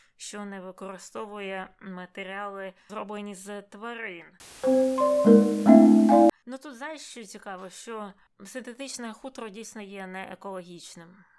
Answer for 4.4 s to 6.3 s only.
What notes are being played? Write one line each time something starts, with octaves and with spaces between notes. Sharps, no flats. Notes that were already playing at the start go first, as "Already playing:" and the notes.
C4 C5
D5 C6
G#3 A#3 D#4 A#4 B4
A3 A#3 C4 D4 E4 E5
E4 D5 F5 G#5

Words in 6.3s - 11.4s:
Ну тут знаєш, що цікаво, що синтетичне хутро дійсно є не екологічним.